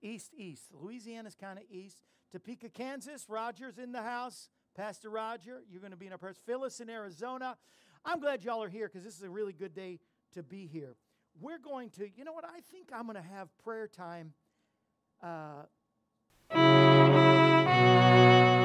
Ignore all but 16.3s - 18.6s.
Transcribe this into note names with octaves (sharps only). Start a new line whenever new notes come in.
C#3 F#3 E4
E4
B2 F#3 F#4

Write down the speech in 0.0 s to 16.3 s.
East, East. Louisiana's kind of East. Topeka, Kansas. Roger's in the house. Pastor Roger, you're going to be in our prayers. Phyllis in Arizona. I'm glad y'all are here because this is a really good day to be here. We're going to, you know what? I think I'm going to have prayer time uh,